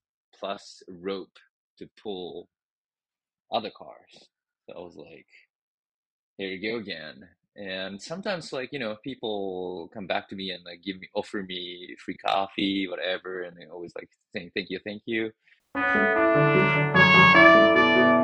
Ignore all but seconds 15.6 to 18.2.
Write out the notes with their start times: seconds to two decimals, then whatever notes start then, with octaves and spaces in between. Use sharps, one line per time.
15.75 B3 C#4
15.95 A3
16.15 D4 E4
16.35 D3
16.55 F#3
16.75 D3
16.95 F#2 C#5
17.14 F#2
17.35 E4 D5
17.55 A3
17.75 B2 D5
17.95 B2